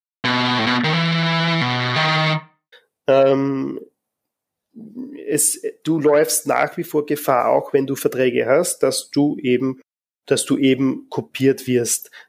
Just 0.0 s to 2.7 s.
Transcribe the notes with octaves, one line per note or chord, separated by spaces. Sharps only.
B2
A2
B2
D#3
E3
B2
D#3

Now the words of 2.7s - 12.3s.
Ähm, es, du läufst nach wie vor Gefahr, auch wenn du Verträge hast, dass du eben, dass du eben kopiert wirst.